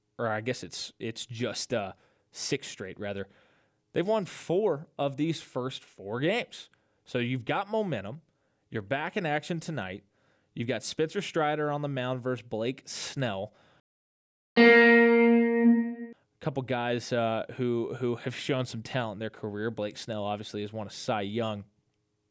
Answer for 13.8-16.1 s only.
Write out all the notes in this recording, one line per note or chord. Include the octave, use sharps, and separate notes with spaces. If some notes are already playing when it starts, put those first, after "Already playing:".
A#3